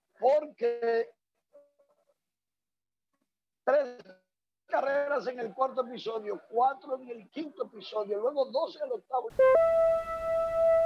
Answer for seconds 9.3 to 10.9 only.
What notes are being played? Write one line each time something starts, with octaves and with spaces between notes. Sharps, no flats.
C5
E5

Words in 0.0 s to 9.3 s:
porque tres carreras en el cuarto episodio, cuatro en el quinto episodio, luego dos en el octavo